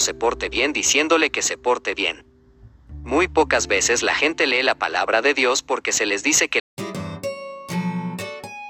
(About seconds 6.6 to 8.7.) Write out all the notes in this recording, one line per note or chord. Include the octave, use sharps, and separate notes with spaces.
G3 G#3 E4 F4
E2 G2 F#4 C5
C#5
B2 F3 F#3 A4
F#4 A4 D5
G#5